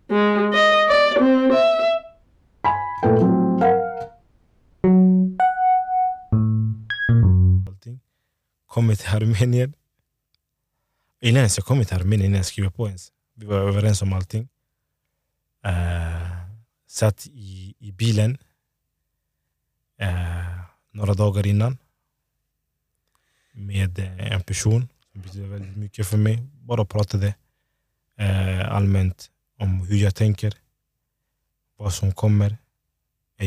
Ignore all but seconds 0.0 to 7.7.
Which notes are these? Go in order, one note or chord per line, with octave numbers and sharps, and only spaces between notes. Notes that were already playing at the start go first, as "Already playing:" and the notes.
G#3
D#5
D5
C4
E5
G#5 B5
A#2 A3 B4 G5
A2 F3 F#3 C4
A#4 F5 F#5
F#3
F#5
A2
G#6
A#2
F#2